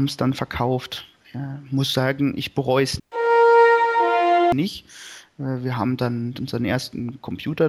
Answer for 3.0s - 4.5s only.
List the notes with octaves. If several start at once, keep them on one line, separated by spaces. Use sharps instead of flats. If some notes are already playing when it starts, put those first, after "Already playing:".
A#4
F4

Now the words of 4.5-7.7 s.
nicht wir haben dann unseren ersten Computer